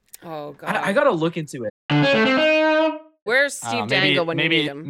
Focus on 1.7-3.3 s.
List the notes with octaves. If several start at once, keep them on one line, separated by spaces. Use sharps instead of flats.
D3
C#4
A3
C4
D#4